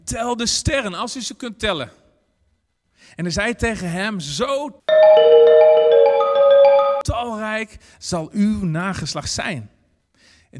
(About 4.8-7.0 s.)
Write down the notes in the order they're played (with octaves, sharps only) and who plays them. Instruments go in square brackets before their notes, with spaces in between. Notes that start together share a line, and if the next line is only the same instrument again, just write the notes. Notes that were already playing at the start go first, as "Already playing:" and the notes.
[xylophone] D#5
G#5
A#4
A#4
D#5
G#5
A#4
C#5
G#5
D#6
C#5
C#5
G#5
D#6